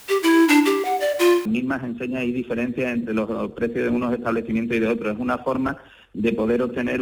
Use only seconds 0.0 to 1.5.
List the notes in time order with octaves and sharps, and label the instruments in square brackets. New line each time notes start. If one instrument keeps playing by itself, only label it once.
[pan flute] G4
E4
D4
G4
F#5
D5
F4